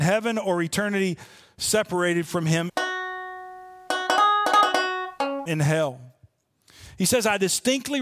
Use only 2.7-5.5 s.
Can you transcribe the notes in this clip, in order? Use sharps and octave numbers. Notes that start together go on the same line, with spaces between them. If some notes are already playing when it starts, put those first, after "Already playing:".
F#4
F#4
F#4
G#4
F#4
G#4
F#4
F#4
C#4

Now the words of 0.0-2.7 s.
heaven or eternity separated from Him